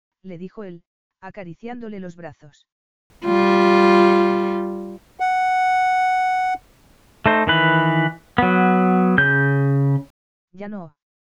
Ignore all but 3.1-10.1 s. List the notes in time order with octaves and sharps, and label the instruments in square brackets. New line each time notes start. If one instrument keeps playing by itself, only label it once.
[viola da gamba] G3 F4
[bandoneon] F#5
[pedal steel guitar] A3 D#4 C5
D#3 E3 B4
F#3 B3
C#3 G6